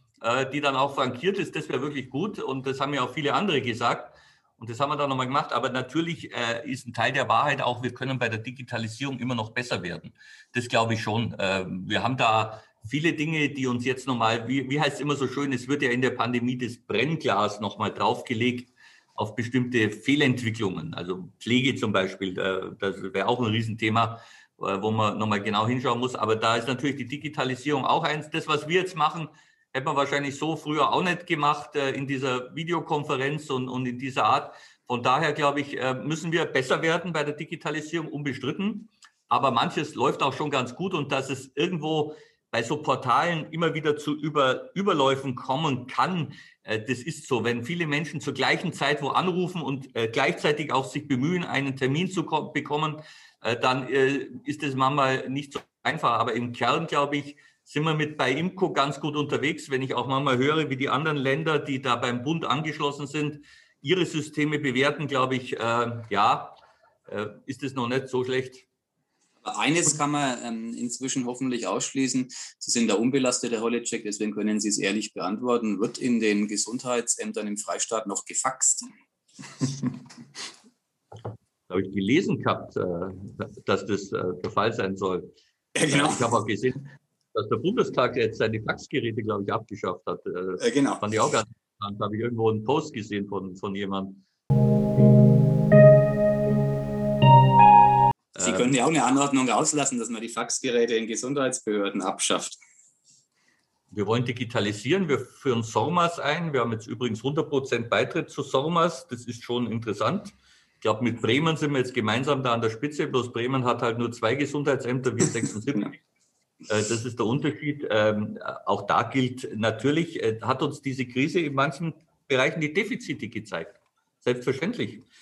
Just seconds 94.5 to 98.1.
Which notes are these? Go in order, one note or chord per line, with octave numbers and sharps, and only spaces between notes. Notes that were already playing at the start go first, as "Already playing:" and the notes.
Already playing: C3 D#3 G#3
C3 D#3 G#3
C#3 G#3 D#5
C#3 G#3
C3 G3 A#5
G#5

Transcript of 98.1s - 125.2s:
Sie können ja auch eine Anordnung rauslassen, dass man die Faxgeräte in Gesundheitsbehörden abschafft. Wir wollen digitalisieren, wir führen SORMAS ein. Wir haben jetzt übrigens 100 Prozent Beitritt zu SORMAS. Das ist schon interessant. Ich glaube, mit Bremen sind wir jetzt gemeinsam da an der Spitze. Bloß Bremen hat halt nur zwei Gesundheitsämter, wir 76. Äh, das ist der Unterschied. Ähm, auch da gilt natürlich, äh, hat uns diese Krise in manchen Bereichen die Defizite gezeigt. Selbstverständlich.